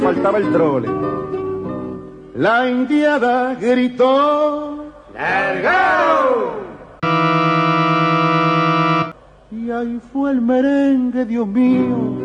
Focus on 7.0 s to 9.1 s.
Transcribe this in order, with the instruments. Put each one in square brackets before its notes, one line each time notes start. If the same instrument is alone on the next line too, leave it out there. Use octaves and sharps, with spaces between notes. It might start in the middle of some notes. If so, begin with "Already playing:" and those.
[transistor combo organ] D#3 E3 B4 E5 F5 D6